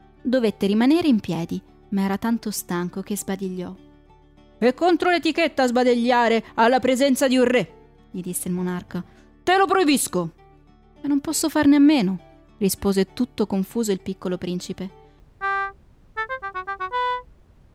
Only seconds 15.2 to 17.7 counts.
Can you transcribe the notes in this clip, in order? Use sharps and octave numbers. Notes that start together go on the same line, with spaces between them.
G4
A4
C5
G4
F#4
G4
F#4
B4